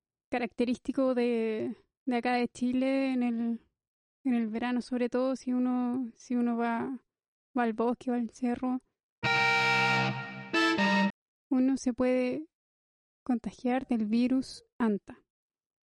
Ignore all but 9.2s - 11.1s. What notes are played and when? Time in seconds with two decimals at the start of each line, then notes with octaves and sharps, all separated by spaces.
9.24 C2 A#4 G5
10.54 E4 A4
10.78 G3 A#5